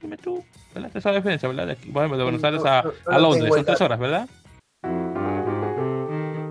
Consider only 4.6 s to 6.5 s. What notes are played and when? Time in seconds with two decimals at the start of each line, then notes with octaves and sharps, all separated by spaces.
4.84 F2 E4 F#4
5.15 G2 F4 G4
5.25 F#4 G#4
5.36 F#4 G#4
5.46 G#2 F4 G4
5.62 F#4 G#4
5.77 C3 G4 A4
6.10 D#3